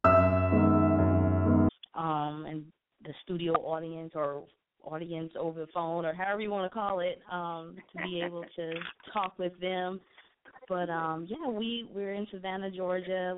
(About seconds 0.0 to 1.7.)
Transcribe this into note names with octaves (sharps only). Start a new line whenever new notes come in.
F#2 E5 E6
D#3 G#3 B3
F#2
D#3 G#3 B3